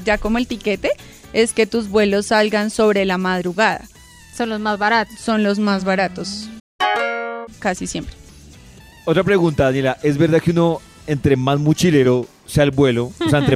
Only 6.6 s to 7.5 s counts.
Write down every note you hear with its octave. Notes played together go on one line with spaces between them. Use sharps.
F#4 G#4 D#5
A#3 C#5